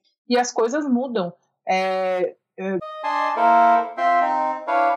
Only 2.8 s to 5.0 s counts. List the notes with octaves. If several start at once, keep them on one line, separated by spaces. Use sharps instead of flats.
D#5
D4 D#5 G#5 A5 C6
A#3 E4 A4 A#4 C5
C4 F4 E5 G5 C6
C4 D#4
D4 E4 B4 C#5 F5